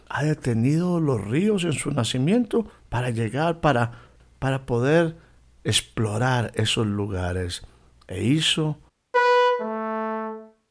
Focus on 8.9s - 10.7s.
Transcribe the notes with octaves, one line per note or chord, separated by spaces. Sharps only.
B4
A3